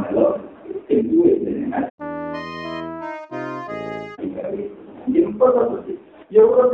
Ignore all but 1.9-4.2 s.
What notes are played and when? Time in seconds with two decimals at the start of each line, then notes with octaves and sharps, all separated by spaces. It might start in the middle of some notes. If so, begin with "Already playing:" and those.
2.00 E2 D4
2.33 D#5 C6
2.64 E4
3.01 D#4
3.32 C3 D#4 F4
3.68 A1 G#4 D#5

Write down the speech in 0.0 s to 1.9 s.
melo sing duwe dengan